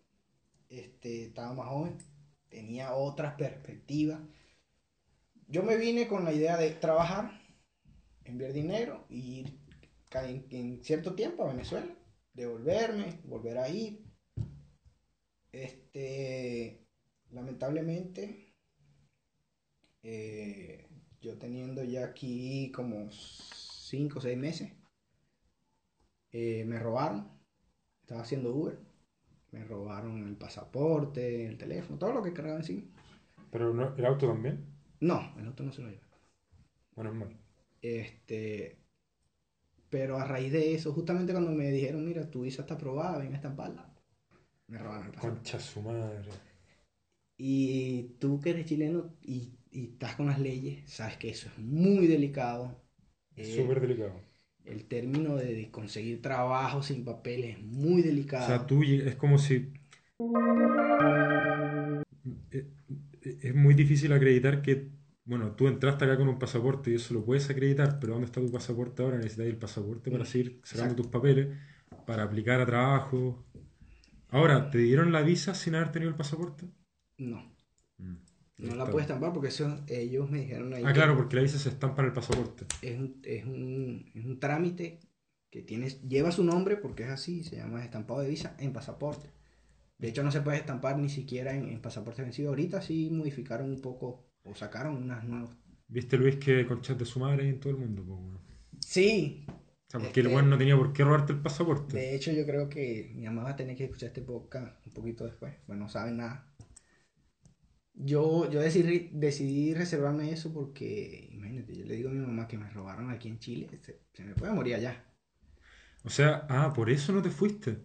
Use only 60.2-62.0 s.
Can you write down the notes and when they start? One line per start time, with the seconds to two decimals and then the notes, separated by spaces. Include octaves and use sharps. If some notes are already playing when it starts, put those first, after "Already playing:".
Already playing: A#3
60.35 C5 D#5
60.56 D4 C5 D#5
60.78 D5 F5
61.00 D3 D#5 G5
61.29 D#5 G5
61.43 D3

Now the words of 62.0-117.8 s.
eh, eh, Es muy difícil acreditar que. Bueno, tú entraste acá con un pasaporte y eso lo puedes acreditar, pero ¿dónde está tu pasaporte ahora? Necesitas el pasaporte para seguir sacando exacto. tus papeles, para aplicar a trabajo. Ahora, ¿te dieron la visa sin haber tenido el pasaporte? No. Mm. No la puedes estampar porque eso ellos me dijeron ahí. Ah, claro, porque la visa se estampa en el pasaporte. Es un, es un, es un trámite que tienes, lleva su nombre porque es así, se llama estampado de visa en pasaporte. De hecho, no se puede estampar ni siquiera en, en pasaporte vencido. Ahorita sí modificaron un poco o sacaron unas nuevas. ¿Viste Luis que con chat de su madre y en todo el mundo? Sí, O sea, porque el weón no tenía por qué robarte el pasaporte. de hecho, yo creo que mi mamá va a tener que escuchar este podcast un poquito después, pues no saben nada. Yo, yo decidí, decidí reservarme eso porque, imagínate, yo le digo a mi mamá que me robaron aquí en Chile, se, se me puede morir allá. O sea, ah, por eso no te fuiste.